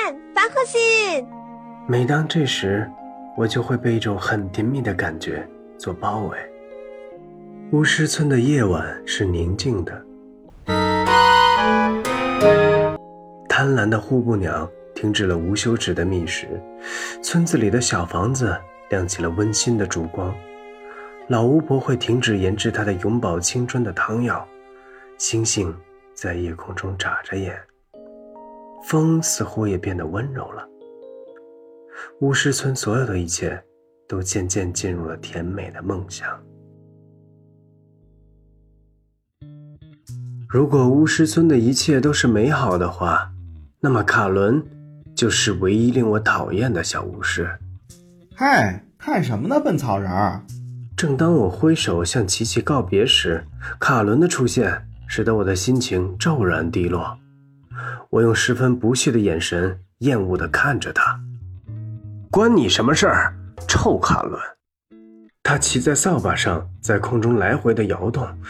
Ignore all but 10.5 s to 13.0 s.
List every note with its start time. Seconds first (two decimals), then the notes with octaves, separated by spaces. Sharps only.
10.68 F#2 D#4 A4 A#4 B6
11.07 F#4 B4 A#5 C6 D#6 F#6
11.57 A3 B4 D5 G#5
12.05 A#2 B3 C4 D#6
12.41 F#1 D#3 G#3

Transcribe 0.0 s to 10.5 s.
樊鹤信。”每当这时，我就会被一种很甜蜜的感觉所包围。巫师村的夜晚是宁静的，